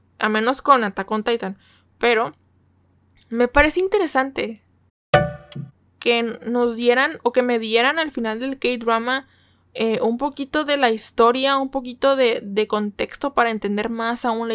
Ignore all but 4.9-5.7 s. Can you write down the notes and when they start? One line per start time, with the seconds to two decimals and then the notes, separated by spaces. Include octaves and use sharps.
5.14 D5 F#5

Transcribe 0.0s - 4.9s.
a menos con Attack on Titan. Pero me parece interesante